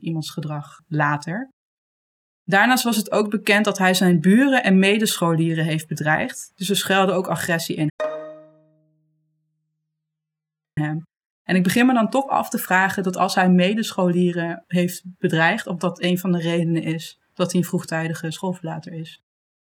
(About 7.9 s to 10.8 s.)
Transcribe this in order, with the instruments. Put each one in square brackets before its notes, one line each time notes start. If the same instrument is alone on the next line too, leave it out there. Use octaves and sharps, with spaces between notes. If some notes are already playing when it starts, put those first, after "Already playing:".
[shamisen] D#3 D#5